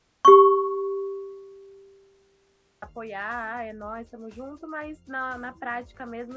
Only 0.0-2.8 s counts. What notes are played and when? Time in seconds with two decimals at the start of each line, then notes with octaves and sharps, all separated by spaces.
0.25 G4 C#6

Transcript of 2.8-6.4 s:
apoiar, ah, é nós, estamos juntos, mas na, na prática mesmo